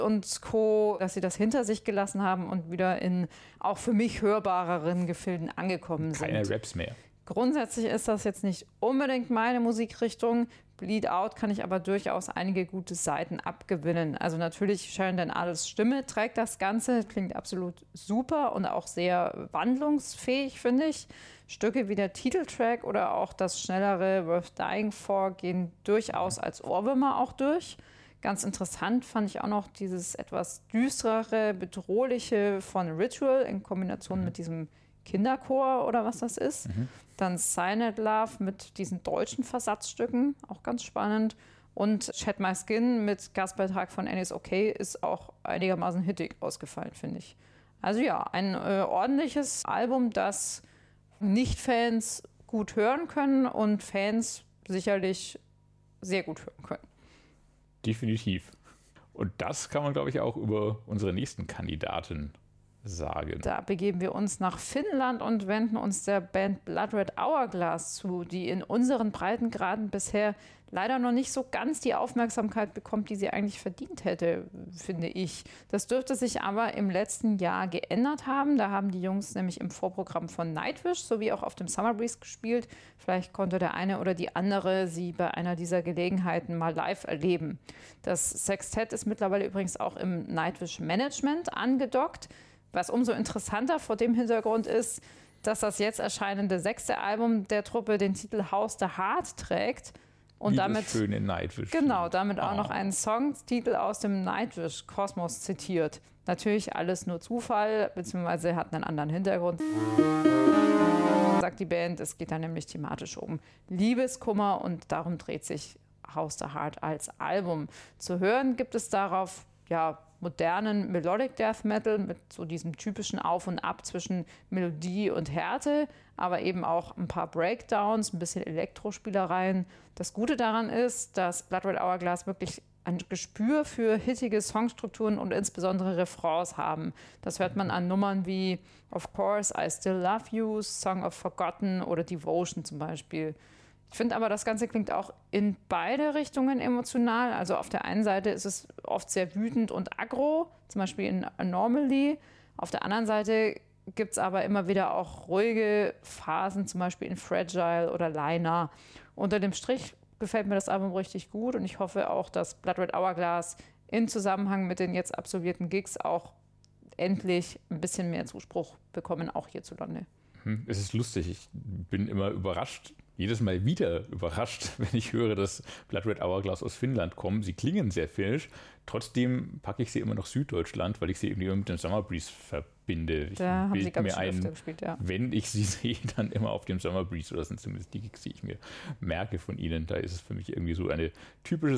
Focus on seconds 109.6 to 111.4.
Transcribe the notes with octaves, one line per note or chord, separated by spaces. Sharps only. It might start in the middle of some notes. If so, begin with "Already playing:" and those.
Already playing: D#4
A2
D#3 D#4
C3 D#4
D#4
G#3 D4
F3 D4
G3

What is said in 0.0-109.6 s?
und Co., dass sie das hinter sich gelassen haben und wieder in auch für mich hörbareren Gefilden angekommen sind. Keine Raps mehr. Grundsätzlich ist das jetzt nicht unbedingt meine Musikrichtung. Bleed Out kann ich aber durchaus einige gute Seiten abgewinnen. Also natürlich Sharon Adels Stimme trägt das Ganze, klingt absolut super und auch sehr wandlungsfähig, finde ich. Stücke wie der Titeltrack oder auch das schnellere Worth Dying For gehen durchaus als Ohrwürmer auch durch. Ganz interessant fand ich auch noch dieses etwas düsterere, bedrohliche von Ritual in Kombination mhm. mit diesem Kinderchor oder was das ist. Mhm. Dann Silent Love mit diesen deutschen Versatzstücken, auch ganz spannend. Und Shed My Skin mit Gastbeitrag von Annie's Okay ist auch einigermaßen hittig ausgefallen, finde ich. Also ja, ein äh, ordentliches Album, das Nicht-Fans gut hören können und Fans sicherlich sehr gut hören können. Definitiv. Und das kann man, glaube ich, auch über unsere nächsten Kandidaten sagen. Da begeben wir uns nach Finnland und wenden uns der Band Blood Red Hourglass zu, die in unseren Breitengraden bisher leider noch nicht so ganz die Aufmerksamkeit bekommt, die sie eigentlich verdient hätte, finde ich. Das dürfte sich aber im letzten Jahr geändert haben. Da haben die Jungs nämlich im Vorprogramm von Nightwish sowie auch auf dem Summer Breeze gespielt. Vielleicht konnte der eine oder die andere sie bei einer dieser Gelegenheiten mal live erleben. Das Sextett ist mittlerweile übrigens auch im Nightwish Management angedockt. Was umso interessanter vor dem Hintergrund ist, dass das jetzt erscheinende sechste Album der Truppe den Titel House the Heart trägt. Und Wie damit, schöne Nightwish. genau, damit auch Oh. noch einen Songtitel aus dem Nightwish-Kosmos zitiert. Natürlich alles nur Zufall, beziehungsweise hat einen anderen Hintergrund,